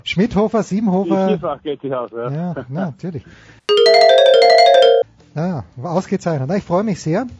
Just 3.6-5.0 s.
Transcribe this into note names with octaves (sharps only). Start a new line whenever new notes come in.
G#4
A#4
E5
F5
E5
C5
C#5
C5
A#4
F5
E5
F5
C#5
C5
A#4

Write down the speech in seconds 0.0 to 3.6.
Schmidhofer, Siebenhofer, Vierfach geht sich aus, ja. ja, na, natürlich.